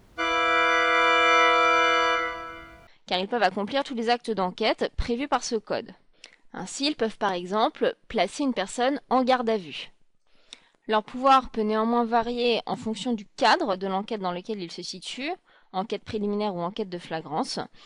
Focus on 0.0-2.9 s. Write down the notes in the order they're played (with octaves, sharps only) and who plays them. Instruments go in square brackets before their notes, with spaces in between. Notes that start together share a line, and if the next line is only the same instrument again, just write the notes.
[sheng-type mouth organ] E4 B4 F5 D6 F#6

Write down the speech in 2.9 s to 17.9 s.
car ils peuvent accomplir tous les actes d'enquête prévus par ce code. Ainsi, ils peuvent par exemple placer une personne en garde à vue. Leur pouvoir peut néanmoins varier en fonction du cadre de l'enquête dans lequel ils se situent, enquête préliminaire ou enquête de flagrance,